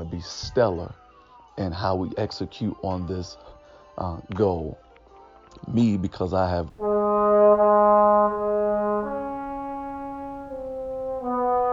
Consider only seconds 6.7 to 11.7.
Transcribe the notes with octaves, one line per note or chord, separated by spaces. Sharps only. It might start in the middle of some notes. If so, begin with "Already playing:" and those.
G#3
G#3
G#3
C#4
C4
B3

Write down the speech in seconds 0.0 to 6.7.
to be stellar in how we execute on this uh, goal. Me, because I have